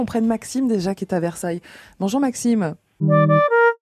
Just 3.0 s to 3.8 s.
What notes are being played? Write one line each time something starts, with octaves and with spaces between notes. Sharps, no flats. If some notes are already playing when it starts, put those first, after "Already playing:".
Already playing: D#3 G3
D5
D5
A#4